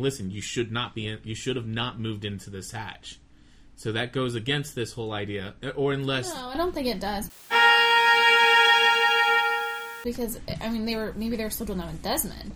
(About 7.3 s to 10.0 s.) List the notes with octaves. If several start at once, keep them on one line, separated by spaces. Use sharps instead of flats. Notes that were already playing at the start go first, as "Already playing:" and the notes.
A#4 G#5